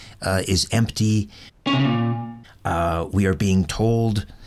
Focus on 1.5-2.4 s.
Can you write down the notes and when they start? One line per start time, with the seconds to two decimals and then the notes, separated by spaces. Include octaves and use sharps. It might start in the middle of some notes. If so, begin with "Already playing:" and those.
1.67 C#4
1.73 C3
1.79 C#3
1.85 A#2